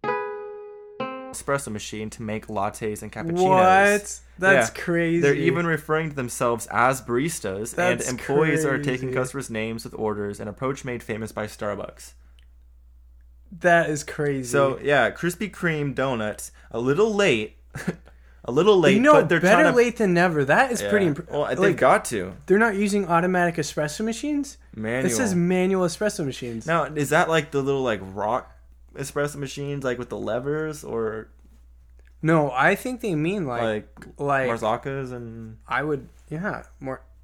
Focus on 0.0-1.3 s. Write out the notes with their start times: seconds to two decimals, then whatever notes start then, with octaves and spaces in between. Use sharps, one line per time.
0.04 G#4 B4
1.00 C4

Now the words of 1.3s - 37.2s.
espresso machine to make lattes and cappuccinos. What? That's Yeah. crazy. They're even referring to themselves as baristas, That's and employees are taking customers' names with orders, an approach made famous by Starbucks. that is crazy. So yeah, Krispy Kreme donuts, a little late, a little late, you know, but they're better to. late than never. That is Yeah. pretty. Imp- well, they've like, got to they're not using automatic espresso machines. manual. It says manual espresso machines. Now, is that like the little like rock espresso machines, like with the levers, or No, I think they mean like like, like, Marzakas and I would yeah more